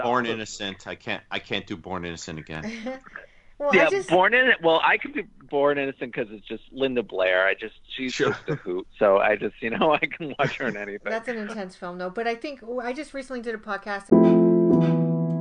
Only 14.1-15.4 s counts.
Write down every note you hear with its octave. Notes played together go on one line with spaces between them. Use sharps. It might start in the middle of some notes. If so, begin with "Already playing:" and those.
F3 A3 C4 E4
E3 B3 E4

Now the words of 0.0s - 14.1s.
Born Innocent. I can't. I can't do Born Innocent again. well, Yeah, I just Born in Well, I could be Born Innocent because it's just Linda Blair. I just she's Sure. just a hoot. So I just you know I can watch her in anything. That's an intense film, though. But I think I just recently did a podcast.